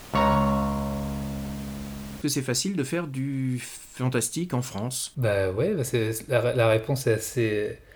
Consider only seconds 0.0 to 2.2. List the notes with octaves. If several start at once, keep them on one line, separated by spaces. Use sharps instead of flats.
C#2 C#5 A#5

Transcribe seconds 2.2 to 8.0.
que c'est facile de faire du fantastique en France? Bah ouais, bah la, réponse est assez